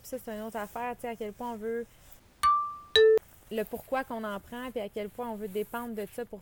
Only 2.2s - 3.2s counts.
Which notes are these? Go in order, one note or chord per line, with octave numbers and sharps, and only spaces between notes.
D6
A4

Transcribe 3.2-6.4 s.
Le pourquoi qu'on en prend, puis à quel point on veut dépendre de ça pour